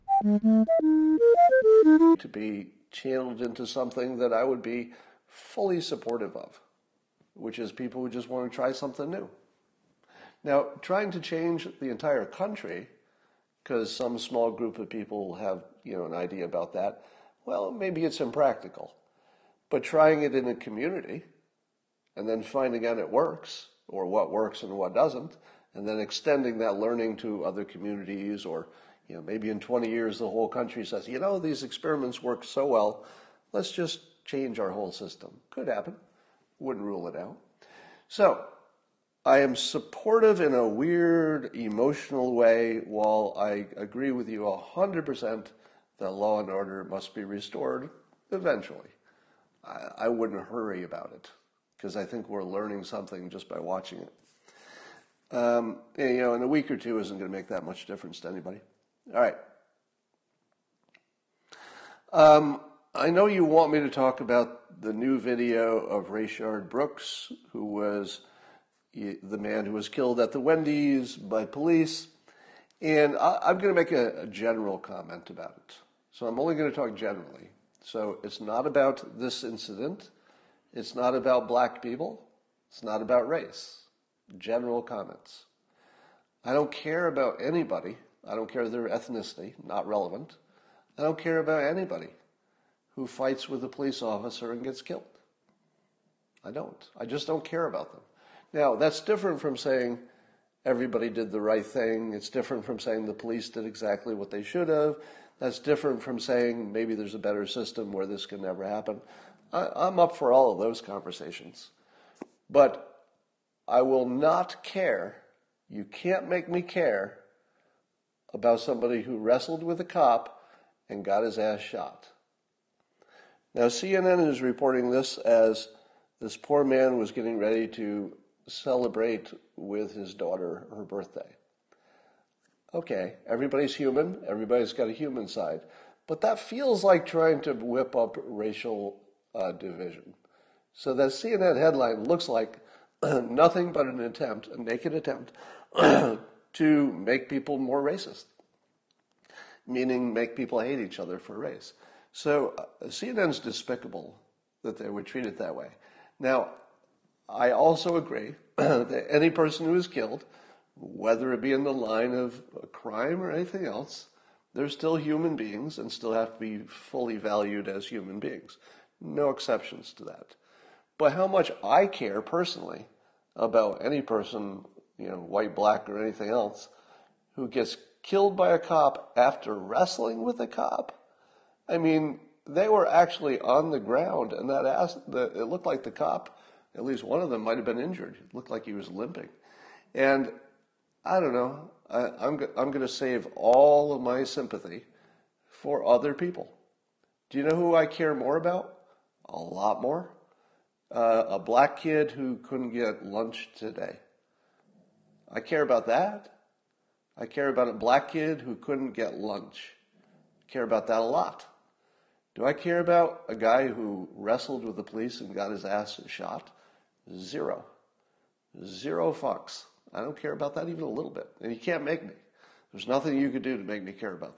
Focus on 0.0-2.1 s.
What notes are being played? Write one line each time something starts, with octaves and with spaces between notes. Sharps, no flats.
G5
G#3
A3
E5
D#4
A#4
F5
C5
A4
D#4
E4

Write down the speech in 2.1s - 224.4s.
to be channeled into something that I would be fully supportive of, which is people who just want to try something new. Now, trying to change the entire country because some small group of people have you know an idea about that, well, maybe it's impractical. But trying it in a community and then finding out it works or what works and what doesn't, and then extending that learning to other communities or you know, maybe in 20 years the whole country says, you know, these experiments work so well, let's just change our whole system. Could happen. Wouldn't rule it out. So, I am supportive in a weird, emotional way, while I agree with you 100% that law and order must be restored eventually. I, I wouldn't hurry about it because I think we're learning something just by watching it. Um, and, you know, in a week or two isn't going to make that much difference to anybody. All right. Um, I know you want me to talk about the new video of Rayshard Brooks, who was the man who was killed at the Wendy's by police. And I, am going to make a, a general comment about it. So I'm only going to talk generally. So it's not about this incident. It's not about black people. It's not about race. General comments. I don't care about anybody I don't care their ethnicity, not relevant. I don't care about anybody who fights with a police officer and gets killed. I don't. I just don't care about them. Now, that's different from saying everybody did the right thing. It's different from saying the police did exactly what they should have. That's different from saying maybe there's a better system where this can never happen. I, am up for all of those conversations. But I will not care. You can't make me care about somebody who wrestled with a cop and got his ass shot. Now, CNN is reporting this as this poor man was getting ready to celebrate with his daughter her birthday. Okay, everybody's human, everybody's got a human side, but that feels like trying to whip up racial uh, division. So that CNN headline looks like nothing but an attempt, a naked attempt, to make people more racist, meaning make people hate each other for race. So uh, CNN's despicable that they would treat it that way. Now, I also agree that any person who is killed, whether it be in the line of a crime or anything else, they're still human beings and still have to be fully valued as human beings. No exceptions to that. But how much I care personally about any person you know, white, black, or anything else, who gets killed by a cop after wrestling with a cop. I mean, they were actually on the ground, and that the, it looked like the cop, at least one of them, might have been injured. It looked like he was limping. And I don't know, I, I'm, I'm going to save all of my sympathy for other people. Do you know who I care more about? A lot more. Uh, a black kid who couldn't get lunch today. I care about that. I care about a black kid who couldn't get lunch. I care about that a lot. Do I care about a guy who wrestled with the police and got his ass shot? Zero. Zero fucks. I don't care about that even a little bit. And you can't make me. There's nothing you could do to make me care about